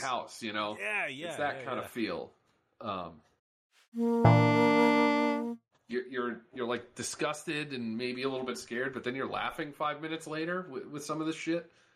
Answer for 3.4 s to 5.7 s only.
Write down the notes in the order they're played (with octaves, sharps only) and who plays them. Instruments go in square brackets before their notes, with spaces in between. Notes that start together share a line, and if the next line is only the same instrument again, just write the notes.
[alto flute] A#3
[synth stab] A#2 E3 [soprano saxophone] D4